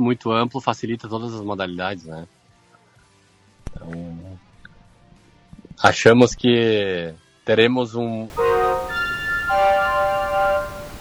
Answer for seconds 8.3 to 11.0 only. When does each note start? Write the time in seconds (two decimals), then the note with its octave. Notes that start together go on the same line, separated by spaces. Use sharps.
8.36 F#4 A#4 C5 A#5 D#6
8.89 F6 A6
9.47 D5 G5 C6 F6